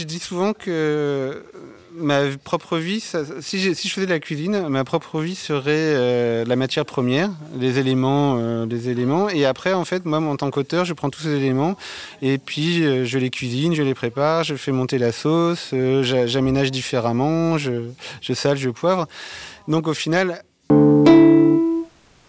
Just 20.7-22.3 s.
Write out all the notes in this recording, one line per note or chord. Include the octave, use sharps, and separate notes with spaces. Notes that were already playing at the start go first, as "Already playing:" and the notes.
Already playing: D3 A3 C4
E4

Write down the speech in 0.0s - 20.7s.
dis souvent que ma propre vie, si, je faisais de la cuisine, ma propre vie serait euh, la matière première, les éléments, euh, les éléments. Et après, en fait, moi, en tant qu'auteur, je prends tous ces éléments et puis euh, je les cuisine, je les prépare, je fais monter la sauce, j'aménage différemment, je, je sale, je poivre. Donc, au final,